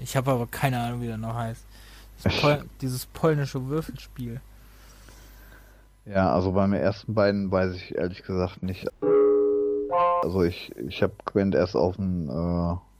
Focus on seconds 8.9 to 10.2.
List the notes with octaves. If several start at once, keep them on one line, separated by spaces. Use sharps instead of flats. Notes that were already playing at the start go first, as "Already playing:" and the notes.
D4 G#4 B4
C5 F5 A5 C6